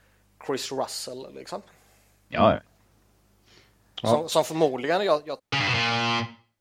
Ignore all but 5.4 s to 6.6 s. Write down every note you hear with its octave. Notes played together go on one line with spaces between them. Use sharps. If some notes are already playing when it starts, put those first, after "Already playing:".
C#3
G2
B2
A#2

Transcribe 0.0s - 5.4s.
Chris Russell liksom. Ja, Ja. Som, som förmodligen jag, jag